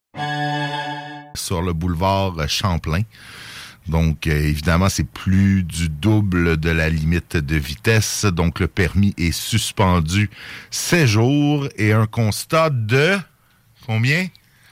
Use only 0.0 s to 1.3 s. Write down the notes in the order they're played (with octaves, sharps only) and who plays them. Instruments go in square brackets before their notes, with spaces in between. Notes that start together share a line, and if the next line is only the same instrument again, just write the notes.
[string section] D3 F#5 A5 G#6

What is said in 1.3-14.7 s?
sur le boulevard Champlain. Donc, euh, évidemment, c'est plus du double de la limite de vitesse. Donc, le permis est suspendu 16 jours et un constat de combien?